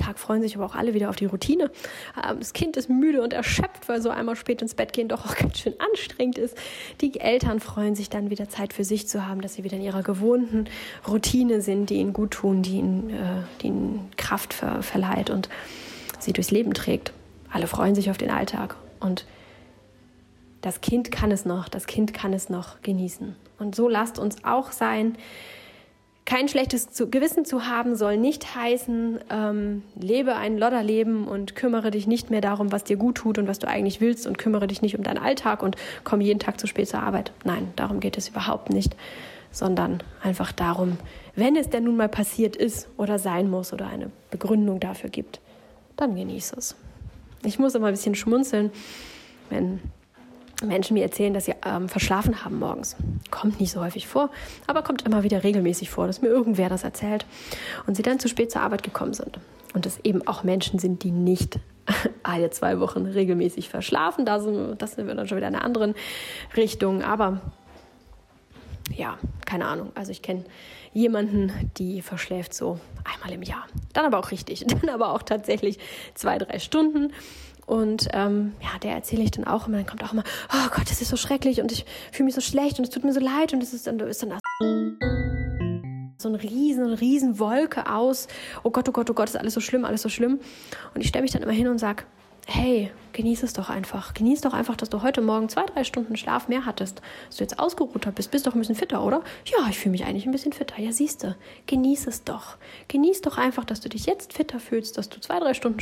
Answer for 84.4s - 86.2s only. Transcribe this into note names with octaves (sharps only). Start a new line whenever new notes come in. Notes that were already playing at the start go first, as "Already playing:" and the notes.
B5 F6
A3 D#4 E4
G#1 D2 A#2 B3 C4 B6
A2 F3
C3